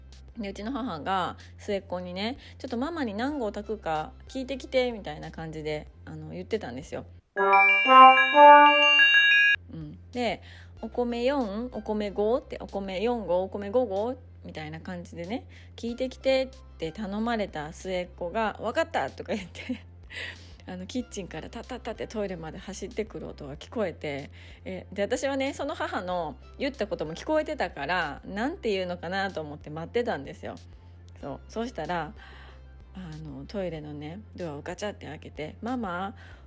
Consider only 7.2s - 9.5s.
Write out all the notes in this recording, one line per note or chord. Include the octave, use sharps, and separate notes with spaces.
G3 G#6
D7
F7
C4 F7
D7
G#6
D4 F7
G#6
F7
F7
G#6
G#6
D#7